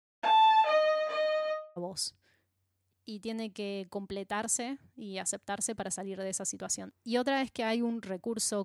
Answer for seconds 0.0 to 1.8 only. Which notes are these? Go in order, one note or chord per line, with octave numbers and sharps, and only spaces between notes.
A5
D#5
D#5